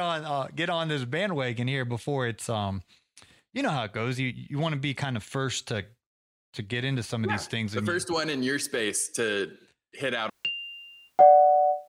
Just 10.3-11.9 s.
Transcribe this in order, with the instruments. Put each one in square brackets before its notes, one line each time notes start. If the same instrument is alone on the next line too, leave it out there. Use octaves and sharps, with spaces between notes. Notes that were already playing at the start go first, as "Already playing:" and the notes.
[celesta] F7
D5 F#5